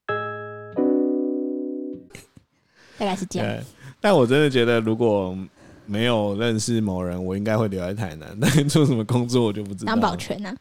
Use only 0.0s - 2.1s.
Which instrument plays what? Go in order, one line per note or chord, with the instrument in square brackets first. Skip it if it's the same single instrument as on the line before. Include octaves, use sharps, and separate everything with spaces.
[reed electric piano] A2 G#4 D#5 E6 G#6
C4 D4 F#4 B4 D#5